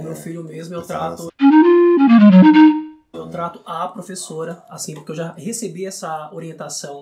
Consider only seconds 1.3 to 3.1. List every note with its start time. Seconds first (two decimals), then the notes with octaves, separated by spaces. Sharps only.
1.40 C#4
1.51 D#4
1.63 F4
1.98 C#4
2.08 A#3
2.19 G#3
2.31 F#3
2.43 D#4
2.53 D#4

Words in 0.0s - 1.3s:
meu filho mesmo, eu trato,